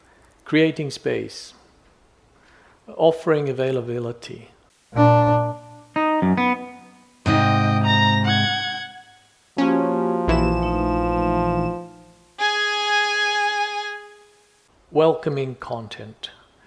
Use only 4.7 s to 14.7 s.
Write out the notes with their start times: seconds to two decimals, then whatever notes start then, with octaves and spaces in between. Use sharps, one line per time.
4.93 A#2 D4
5.96 D#4
6.22 F#2
6.38 B3
7.26 G#2 C3 D#4 D#5 G5
7.83 A#5 A#6
8.25 F#5 G#6
9.58 F3 A#3 C#4 F#4 G4
10.27 A#1 E3 E7
10.62 A3 D#4
12.39 G#4 G#5